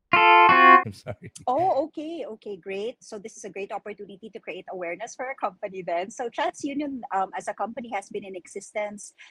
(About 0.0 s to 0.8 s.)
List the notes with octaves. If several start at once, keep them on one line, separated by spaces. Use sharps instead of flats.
F4 A4
C4 F4 F#4